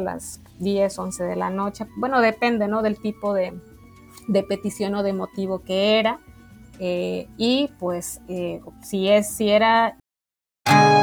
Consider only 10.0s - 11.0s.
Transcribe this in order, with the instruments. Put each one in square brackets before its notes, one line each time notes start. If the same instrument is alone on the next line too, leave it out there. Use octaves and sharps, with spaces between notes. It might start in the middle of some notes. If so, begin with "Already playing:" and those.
[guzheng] B2 D3 G#3 [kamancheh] G#5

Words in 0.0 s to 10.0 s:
las 10, 11 de la noche. Bueno, depende, ¿no? Del tipo de, petición o de motivo que era. Eh, y pues eh, si, es, si era